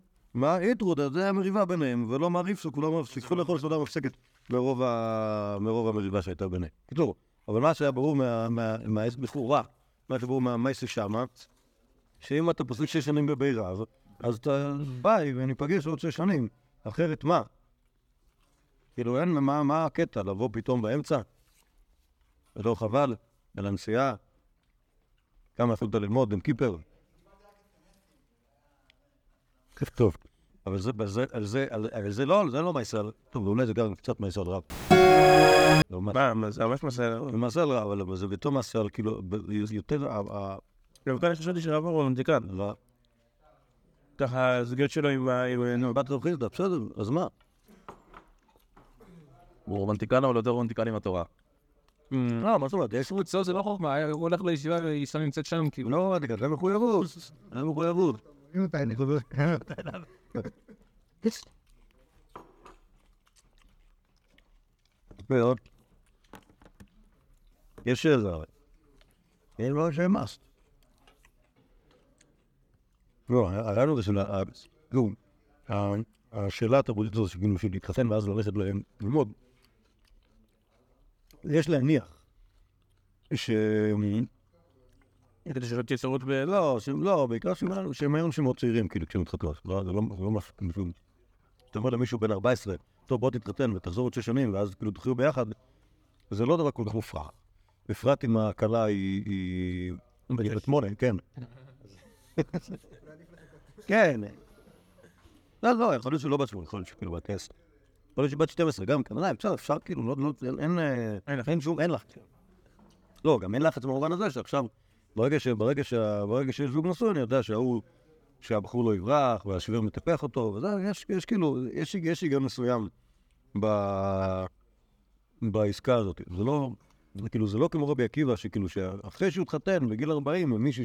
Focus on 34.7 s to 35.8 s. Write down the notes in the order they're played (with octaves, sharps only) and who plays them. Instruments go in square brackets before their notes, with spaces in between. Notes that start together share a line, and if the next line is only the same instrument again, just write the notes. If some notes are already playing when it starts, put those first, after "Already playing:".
[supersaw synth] D#3 G#6 D#7 [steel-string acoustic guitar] F#4 C#5 F5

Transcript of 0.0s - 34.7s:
מה? איתרוד, זה היה מריבה ביניהם, ולא מעריף כולם סיככו לאכול סעודה מפסקת מרוב המריבה שהייתה ביניהם. קיצור, אבל מה שהיה ברור מה- מה- מהעסק בחורה, מה שברור מהמייסי שמה, שאם אתה פוסק שש שנים בבי רב, אז אתה ביי וניפגש עוד שש שנים, אחרת מה? כאילו אין, מה, מה הקטע? לבוא פתאום באמצע? זה לא חבל? על הנסיעה? כמה יכולת ללמוד עם קיפר? טוב. אבל זה, בזה, על זה, על, על זה לא, זה לא מעשה. טוב, אולי זה גם קצת מעשה רב.